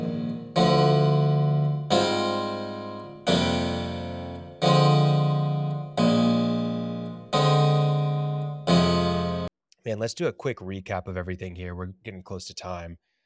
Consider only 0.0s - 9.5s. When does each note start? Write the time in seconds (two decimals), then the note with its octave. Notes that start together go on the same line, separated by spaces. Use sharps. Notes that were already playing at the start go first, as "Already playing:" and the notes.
Already playing: A#1 G#2 D#3
0.56 D2 D3 F3
1.91 G#2 G3 C4 F4
3.27 F2 C3 G3 A#3 D4
4.62 D3 F3 G#3 C4
5.98 A#1 A#2 G#3
7.33 D3 G#3 C4 D#4
8.67 F2 C3 F3 G#3